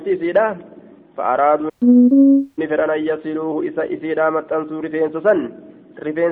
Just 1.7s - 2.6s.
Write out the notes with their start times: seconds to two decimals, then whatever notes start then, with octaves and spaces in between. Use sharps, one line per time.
1.82 B3
2.11 C#4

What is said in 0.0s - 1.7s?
سيسيدا فأرادوا